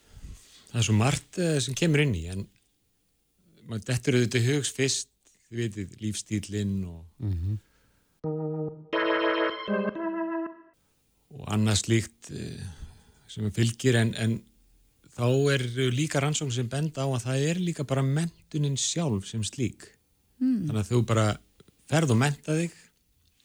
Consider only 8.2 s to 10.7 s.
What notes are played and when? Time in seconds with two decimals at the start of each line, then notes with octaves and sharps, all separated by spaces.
8.24 D#3
8.93 E4 A4 B4 C#5 D#5 C6
9.51 C6
9.68 G3 G#3 C5
9.95 E4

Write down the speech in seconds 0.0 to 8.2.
Það er svo margt uh, sem kemur inn í en maður dettur auðvitað hugs fyrst, þið veitir, lífstílinn og, Mhm.